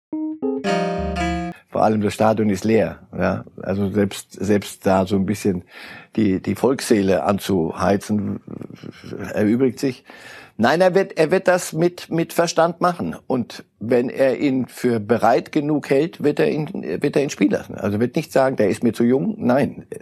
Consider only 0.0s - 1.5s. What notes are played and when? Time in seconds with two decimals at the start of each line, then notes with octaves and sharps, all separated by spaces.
0.13 D#4
0.42 C4 G#4 A4
0.64 G2 F3 G3 D#4
0.98 D2
1.16 F3 E4